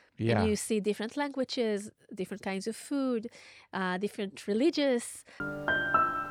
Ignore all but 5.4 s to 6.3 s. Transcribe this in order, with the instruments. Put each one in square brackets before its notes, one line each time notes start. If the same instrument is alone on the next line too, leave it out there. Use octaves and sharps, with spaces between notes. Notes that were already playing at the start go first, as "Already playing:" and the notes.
Already playing: [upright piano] D3 G3 F6
G6
E6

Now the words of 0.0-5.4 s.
yeah. And you see different languages, different kinds of food, uh, different religious,